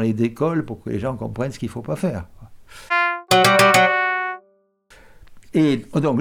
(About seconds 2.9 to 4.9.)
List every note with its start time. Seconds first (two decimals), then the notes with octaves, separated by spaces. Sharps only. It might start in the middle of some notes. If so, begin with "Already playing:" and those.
Already playing: F4
3.31 F#3 F#4
3.45 G3
3.59 G3
3.74 F#3